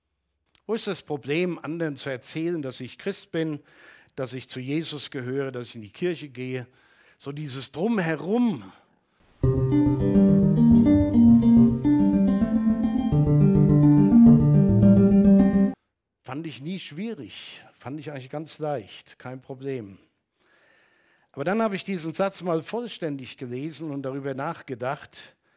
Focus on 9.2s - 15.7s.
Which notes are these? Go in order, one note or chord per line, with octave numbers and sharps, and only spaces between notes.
C3
C3
D4
C3
G2
G3
D#3
D#3
A#3
G2
D4
G2
A#3
C3
A#3
C3
C3
D4
G3
G3
C4
A3
C4
A3
C4
C4
D3
D3
G3
D3
D3
D4
G3
A#3
D3
D3
G3
A2
G3
G3
G3
G3
C4
G3